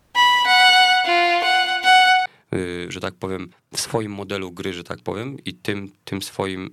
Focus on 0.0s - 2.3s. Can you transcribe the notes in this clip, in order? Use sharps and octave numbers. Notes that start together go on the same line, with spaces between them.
B5
F#5
F4
F#5
F#5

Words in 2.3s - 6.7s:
e, że tak powiem, w swoim modelu gry, że tak powiem, i tym, tym swoim